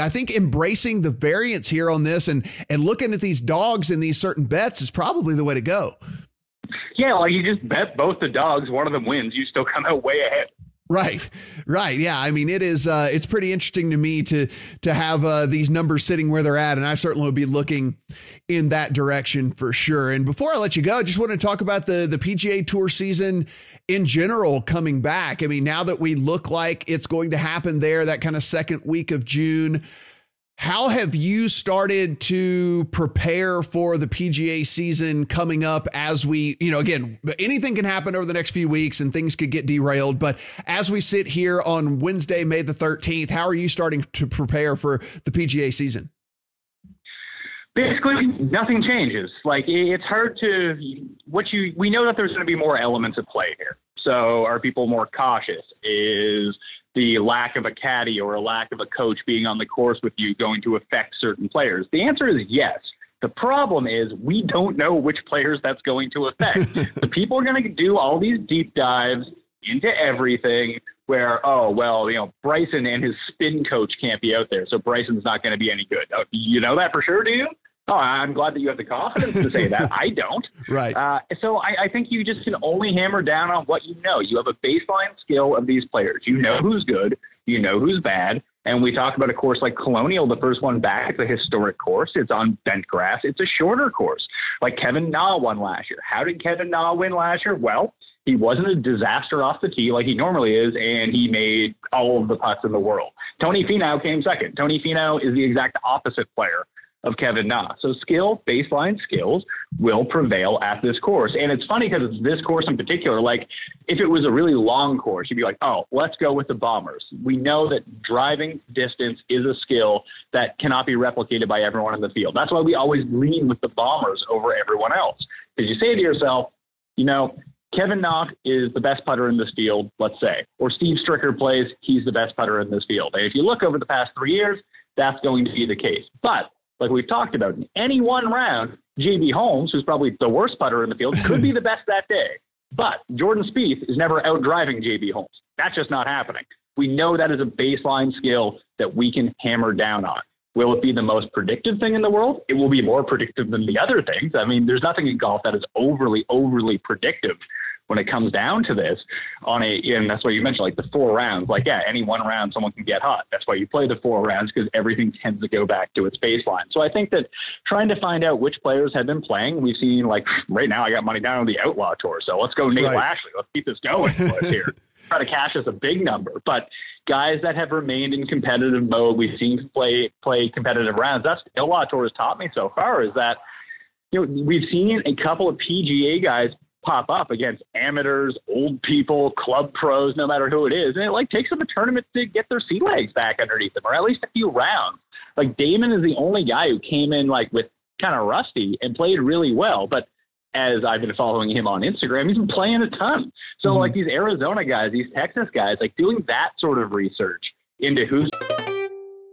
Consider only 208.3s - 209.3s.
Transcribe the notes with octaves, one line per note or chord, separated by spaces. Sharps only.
E5
C5
D#5
A4
G4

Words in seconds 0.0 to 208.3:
I think embracing the variance here on this and and looking at these dogs and these certain bets is probably the way to go. Yeah, like you just bet both the dogs, one of them wins, you still come out way ahead. Right, right, yeah. I mean, it is. Uh, it's pretty interesting to me to to have uh, these numbers sitting where they're at, and I certainly would be looking in that direction for sure. And before I let you go, I just want to talk about the the PGA Tour season in general coming back. I mean, now that we look like it's going to happen there, that kind of second week of June. How have you started to prepare for the PGA season coming up as we, you know, again, anything can happen over the next few weeks and things could get derailed. But as we sit here on Wednesday, May the 13th, how are you starting to prepare for the PGA season? Basically, nothing changes. Like, it's hard to, what you, we know that there's going to be more elements at play here. So are people more cautious? Is the lack of a caddy or a lack of a coach being on the course with you going to affect certain players? The answer is yes. The problem is we don't know which players that's going to affect. the people are going to do all these deep dives into everything where, oh, well, you know, Bryson and his spin coach can't be out there, so Bryson's not going to be any good. Oh, you know that for sure, do you? Oh, I'm glad that you have the confidence to say that. I don't. Right. Uh, so I, I, think you just can only hammer down on what you know. You have a baseline skill of these players. You know who's good. You know who's bad. And we talk about a course like Colonial, the first one back. It's a historic course. It's on bent grass. It's a shorter course. Like Kevin Na won last year. How did Kevin Na win last year? Well, he wasn't a disaster off the tee like he normally is, and he made all of the putts in the world. Tony Finau came second. Tony Finau is the exact opposite player of Kevin Na. So skill, baseline skills will prevail at this course. And it's funny because it's this course in particular. Like if it was a really long course, you'd be like, oh, let's go with the bombers. We know that driving distance is a skill that cannot be replicated by everyone in the field. That's why we always lean with the bombers over everyone else. Because you say to yourself, you know, Kevin Na is the best putter in this field, let's say, or Steve Stricker plays, he's the best putter in this field. And if you look over the past three years, that's going to be the case. But like we've talked about, in any one round, JB Holmes, who's probably the worst putter in the field, could be the best that day. But Jordan Spieth is never out driving JB Holmes. That's just not happening. We know that is a baseline skill that we can hammer down on. Will it be the most predictive thing in the world? It will be more predictive than the other things. I mean, there's nothing in golf that is overly, overly predictive when it comes down to this on a and that's why you mentioned like the four rounds like yeah any one round someone can get hot that's why you play the four rounds because everything tends to go back to its baseline so i think that trying to find out which players have been playing we've seen like right now i got money down on the outlaw tour so let's go nate right. lashley let's keep this going here try to cash us a big number but guys that have remained in competitive mode. We've seen play play competitive rounds. That's Outlaw Tour has taught me so far is that you know we've seen a couple of PGA guys pop up against amateurs, old people, club pros, no matter who it is, and it like takes them a tournament to get their sea legs back underneath them, or at least a few rounds. Like Damon is the only guy who came in like with kind of rusty and played really well, but as I've been following him on Instagram, he's been playing a ton. So mm-hmm. like these Arizona guys, these Texas guys, like doing that sort of research into who's